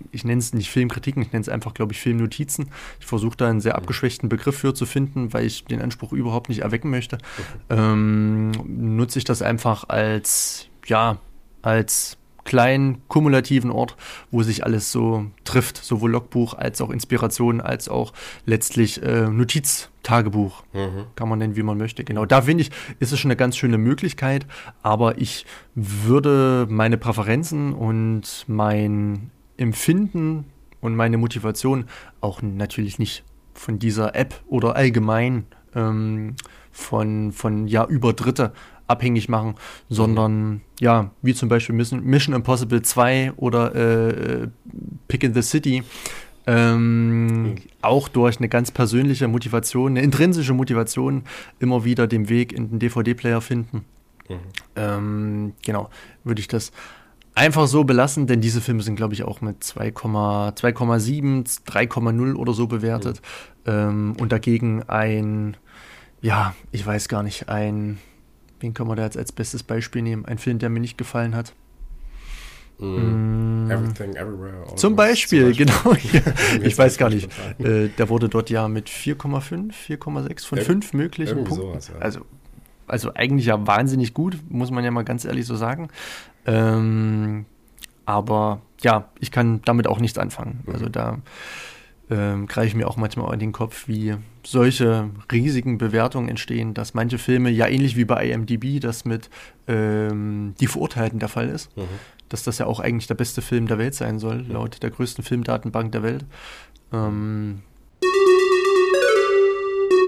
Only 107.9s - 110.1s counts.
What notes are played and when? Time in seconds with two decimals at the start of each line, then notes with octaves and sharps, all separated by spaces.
108.02 F#4
108.14 G4
108.26 F#4
108.39 G4
108.52 F#4
108.65 G4
108.76 F#4
108.94 C#5
109.02 B4
109.08 A4
109.16 G4
109.91 F#4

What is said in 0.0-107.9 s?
ich nenne es nicht Filmkritiken, ich nenne es einfach, glaube ich, Filmnotizen. Ich versuche da einen sehr abgeschwächten Begriff für zu finden, weil ich den Anspruch überhaupt nicht erwecken möchte. Ähm, nutze ich das einfach als, ja, als kleinen kumulativen Ort, wo sich alles so trifft, sowohl Logbuch als auch Inspiration, als auch letztlich äh, Notiztagebuch. Mhm. Kann man nennen, wie man möchte. Genau, da finde ich, ist es schon eine ganz schöne Möglichkeit, aber ich würde meine Präferenzen und mein Empfinden und meine Motivation auch natürlich nicht von dieser App oder allgemein ähm, von, von ja über Dritte abhängig machen, sondern ja, wie zum Beispiel Mission Impossible 2 oder äh, Pick in the City, ähm, mhm. auch durch eine ganz persönliche Motivation, eine intrinsische Motivation, immer wieder den Weg in den DVD-Player finden. Mhm. Ähm, genau, würde ich das einfach so belassen, denn diese Filme sind, glaube ich, auch mit 2,7, 3,0 oder so bewertet. Mhm. Ähm, und dagegen ein, ja, ich weiß gar nicht, ein Wen können wir da jetzt als bestes Beispiel nehmen? Ein Film, der mir nicht gefallen hat. Mm. Everything, Everywhere. Zum Beispiel, Zum Beispiel, genau. ich weiß gar nicht. Äh, der wurde dort ja mit 4,5, 4,6 von Ir 5 möglichen Punkten. Sowas, ja. Also, also eigentlich ja wahnsinnig gut, muss man ja mal ganz ehrlich so sagen. Ähm, aber ja, ich kann damit auch nichts anfangen. Mhm. Also da ähm, greife ich mir auch manchmal in den Kopf, wie solche riesigen Bewertungen entstehen, dass manche Filme, ja ähnlich wie bei IMDb, das mit ähm, Die Verurteilten der Fall ist, mhm. dass das ja auch eigentlich der beste Film der Welt sein soll, laut der größten Filmdatenbank der Welt. Ähm,